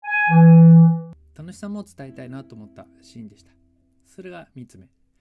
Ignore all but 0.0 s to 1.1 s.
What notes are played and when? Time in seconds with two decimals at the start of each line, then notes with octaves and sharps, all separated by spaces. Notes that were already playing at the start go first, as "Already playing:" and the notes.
0.04 G#5
0.29 E3